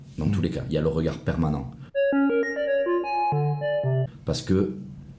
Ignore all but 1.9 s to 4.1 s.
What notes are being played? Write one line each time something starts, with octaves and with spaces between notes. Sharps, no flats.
C#5
C#4
A#4
A#6
D5
C#5
F4
G#5
D3
D5
C3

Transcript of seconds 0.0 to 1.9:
Dans tous les cas, il y a le regard permanent.